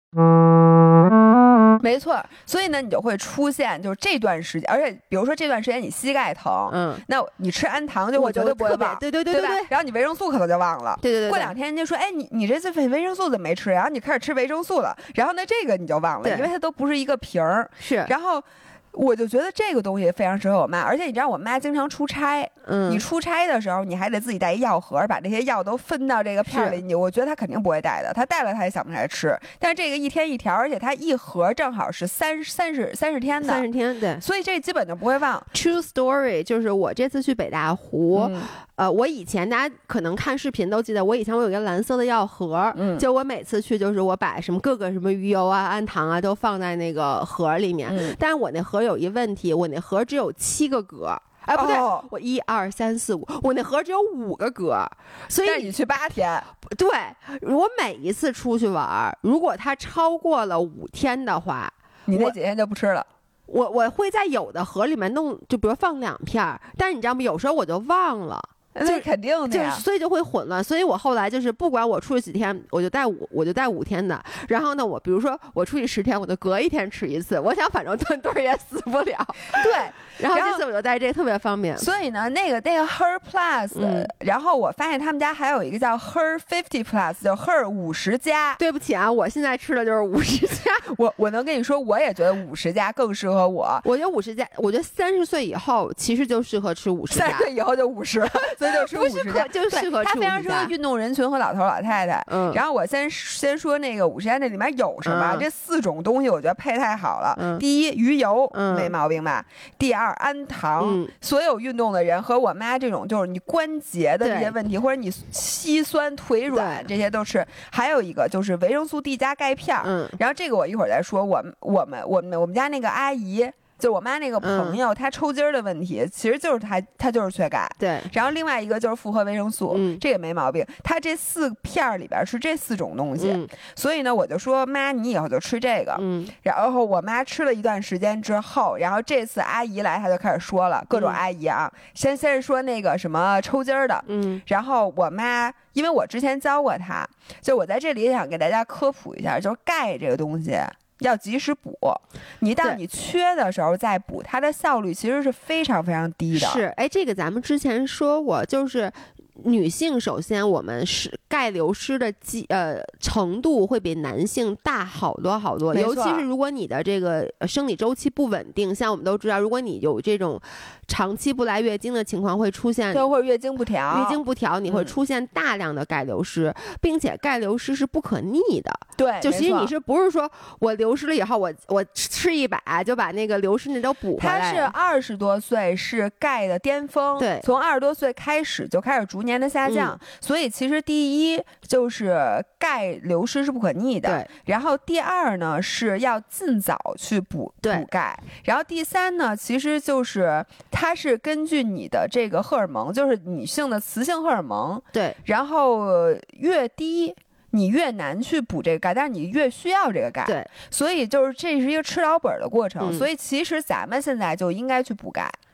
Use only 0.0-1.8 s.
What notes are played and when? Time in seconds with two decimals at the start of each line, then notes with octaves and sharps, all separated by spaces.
0.15 E3
1.04 F#3
1.09 A3
1.34 B3
1.57 A3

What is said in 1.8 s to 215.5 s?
没错，所以呢，你就会出现就是这段时间，而且比如说这段时间你膝盖疼，嗯，那你吃氨糖就我绝对不会忘，对对对对然后你维生素可能就忘了，对对对。过两天人家说，哎，你你这次维维生素怎么没吃？然后你开始吃维生素了，然后呢这个你就忘了，因为它都不是一个瓶儿，是，然后。我就觉得这个东西非常适合我妈，而且你知道我妈经常出差，嗯，你出差的时候你还得自己带一药盒，把这些药都分到这个片里。你我觉得她肯定不会带的，她带了她也想不起来吃。但是这个一天一条，而且它一盒正好是三三十三十天的，三十天对，所以这基本就不会忘。True story 就是我这次去北大湖，呃，我以前大家可能看视频都记得，我以前我有一个蓝色的药盒，嗯，就我每次去就是我把什么各个什么鱼油啊、氨糖啊都放在那个盒里面，但是我那盒有一问题。我那盒只有七个格，哎，不对，我一二三四五，我那盒只有五个格，所以你去八天，对我每一次出去玩，如果它超过了五天的话，你那几天就不吃了。我我会在有的盒里面弄，就比如放两片，但是你知道吗？有时候我就忘了。这肯定的呀，所以就会混乱。所以我后来就是，不管我出去几天，我就带五，我就带五天的。然后呢，我比如说我出去十天，我就隔一天吃一次。我想反正顿顿也死不了。对。然后这次我就带这个特别方便。所以呢，那个那个 Her Plus，然后我发现他们家还有一个叫 Her Fifty Plus，叫 Her 五十加。对不起啊，我现在吃的就是五十加。我我能跟你说，我也觉得五十加更适合我。我觉得五十加，我觉得三十岁以后其实就适合吃五十加。三十岁以后就五十。所以就吃五十加，就适合它非常适合运动人群和老头老太太。嗯，然后我先先说那个五十加那里面有什么？这四种东西我觉得配太好了。嗯，第一鱼油没毛病吧？第二氨糖，所有运动的人和我妈这种就是你关节的这些问题，或者你膝酸腿软这些都是。还有一个就是维生素 D 加钙片。嗯，然后这个我一会儿再说。我我们我们我们家那个阿姨。就我妈那个朋友，她抽筋儿的问题，其实就是她，她就是缺钙。对，然后另外一个就是复合维生素，嗯，这也没毛病。她这四片儿里边是这四种东西，嗯，所以呢，我就说妈，你以后就吃这个，嗯。然后我妈吃了一段时间之后，然后这次阿姨来，她就开始说了，各种阿姨啊，先先是说那个什么抽筋儿的，嗯，然后我妈，因为我之前教过她，就我在这里也想给大家科普一下，就是钙这个东西。要及时补，你到你缺的时候再补，它的效率其实是非常非常低的。是，哎，这个咱们之前说过，就是女性首先我们是钙流失的机呃程度会比男性大好多好多，尤其是如果你的这个生理周期不稳定，像我们都知道，如果你有这种长期不来月经的情况，会出现对或者月经不调，月经不调，你会出现大量的钙流失，并且钙流失是不可逆的。对，就其实你是不是说我流失了以后，我我吃一把就把那个流失那都补回来？他是二十多岁是钙的巅峰，对，从二十多岁开始就开始逐年的下降，所以其实第一就是钙流失是不可逆的，对。然后第二呢是要尽早去补补钙，然后第三呢其实就是它是根据你的这个荷尔蒙，就是女性的雌性荷尔蒙，对，然后越低。你越难去补这个钙，但是你越需要这个钙，对，所以就是这是一个吃老本的过程，所以其实咱们现在就应该去补钙，